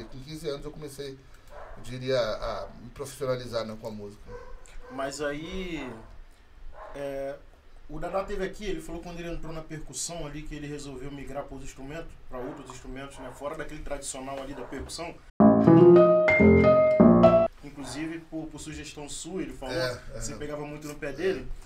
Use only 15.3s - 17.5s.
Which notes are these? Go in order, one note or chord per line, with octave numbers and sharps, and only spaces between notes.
A1
E3
F3
D#5
C7
F1
D#5
A#1
E5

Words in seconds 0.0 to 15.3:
Com 15 anos eu comecei, eu diria, a me profissionalizar né, com a música. Mas aí. é, o Dadá teve aqui, ele falou quando ele entrou na percussão ali que ele resolveu migrar para os instrumentos, para outros instrumentos, né? Fora daquele tradicional ali da percussão,